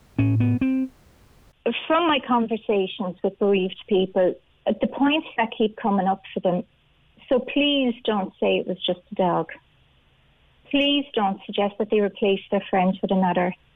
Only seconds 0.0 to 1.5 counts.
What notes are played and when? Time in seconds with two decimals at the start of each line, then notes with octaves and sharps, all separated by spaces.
0.19 A2 C#4
0.40 B3
0.61 C4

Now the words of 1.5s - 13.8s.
from my conversations with bereaved people, uh, the points that keep coming up for them so please don't say it was just a dog. Please don't suggest that they replace their friends with another.